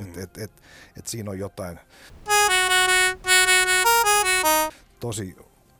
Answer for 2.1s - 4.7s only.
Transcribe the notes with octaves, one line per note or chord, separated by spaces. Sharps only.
G#4
F#4
F#4
F#4
F#4
F#4
F#4
A#4
G#4
F#4
D#4